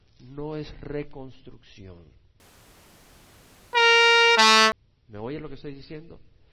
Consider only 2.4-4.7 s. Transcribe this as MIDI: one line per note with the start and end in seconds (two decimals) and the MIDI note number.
3.75 4.32 70
4.38 4.66 57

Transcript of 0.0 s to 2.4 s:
no es reconstrucción.